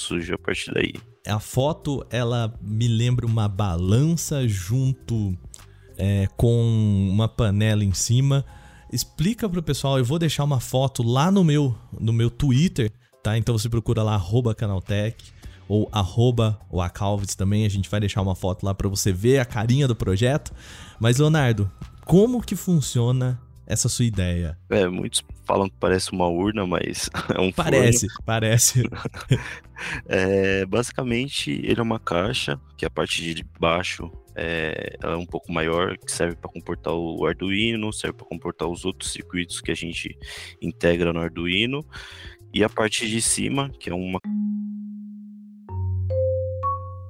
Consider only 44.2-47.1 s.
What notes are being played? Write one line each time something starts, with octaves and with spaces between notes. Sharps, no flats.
G#3
F#2
C5
C#6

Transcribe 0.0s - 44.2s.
surgiu a partir daí. A foto, ela me lembra uma balança junto é, com uma panela em cima. Explica pro pessoal, eu vou deixar uma foto lá no meu, no meu Twitter, tá? Então você procura lá, arroba Canaltech ou arroba o Acalves também, a gente vai deixar uma foto lá para você ver a carinha do projeto. Mas Leonardo, como que funciona essa sua ideia? É, muitos falam que parece uma urna, mas é um Parece, forno. parece. é, basicamente, ele é uma caixa que a parte de baixo é, ela é um pouco maior, que serve para comportar o Arduino, serve para comportar os outros circuitos que a gente integra no Arduino. E a parte de cima, que é uma